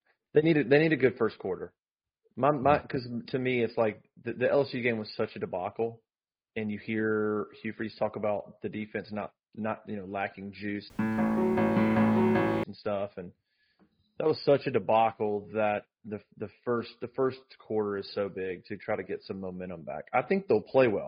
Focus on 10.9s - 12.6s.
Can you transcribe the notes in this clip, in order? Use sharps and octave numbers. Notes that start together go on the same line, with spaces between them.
A2
A1
F#3
A1
A2
A1
F#3
A1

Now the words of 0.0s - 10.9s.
They need a, they need a good first quarter. My my because to me it's like the, the LSU game was such a debacle, and you hear Hugh Freeze talk about the defense not not you know lacking juice